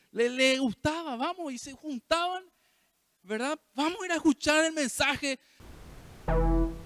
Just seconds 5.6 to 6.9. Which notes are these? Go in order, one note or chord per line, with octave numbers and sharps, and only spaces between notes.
F1 E3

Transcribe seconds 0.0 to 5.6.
Le, le gustaba, vamos, y se juntaban, ¿verdad? Vamos a ir a escuchar el mensaje